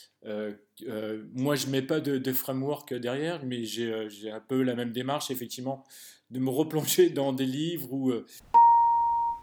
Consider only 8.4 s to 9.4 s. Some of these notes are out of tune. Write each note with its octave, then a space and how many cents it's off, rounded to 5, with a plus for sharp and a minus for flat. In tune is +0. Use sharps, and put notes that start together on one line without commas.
A#5 +5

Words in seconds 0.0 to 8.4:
euh, euh, moi, je ne mets pas de, framework derrière, mais euh, j'ai un peu la même démarche, effectivement, de me replonger dans des livres ou